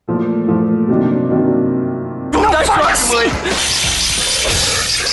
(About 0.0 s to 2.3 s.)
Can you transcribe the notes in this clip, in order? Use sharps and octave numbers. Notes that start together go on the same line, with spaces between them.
A#2 F3 A3
A#2 F3 A3
C3 D#3 F#3 A#3 D4
C3 D#3 F#3 A#3 D4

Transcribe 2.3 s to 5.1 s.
vão dar choque, mãe.